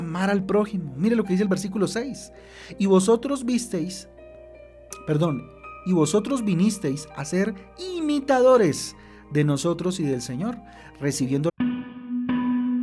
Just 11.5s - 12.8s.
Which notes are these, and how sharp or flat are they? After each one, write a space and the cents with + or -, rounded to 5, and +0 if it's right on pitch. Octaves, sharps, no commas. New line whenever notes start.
B3 -10
B3 +0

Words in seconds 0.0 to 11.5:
amar al prójimo. Mire lo que dice el versículo 6. Y vosotros visteis, perdón, y vosotros vinisteis a ser imitadores de nosotros y del Señor, recibiendo